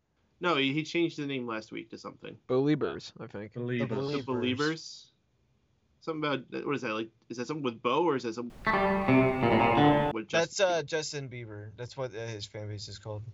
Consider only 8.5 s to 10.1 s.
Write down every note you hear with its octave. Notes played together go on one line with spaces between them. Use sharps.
A3
G3
C3
A#2
A2
A#2
D3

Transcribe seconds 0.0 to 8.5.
No, he, he changed the name last week to something. Believers, I think. believers. The The Believers. Believers? Something about, what is that, like, is that something with Bo or is that something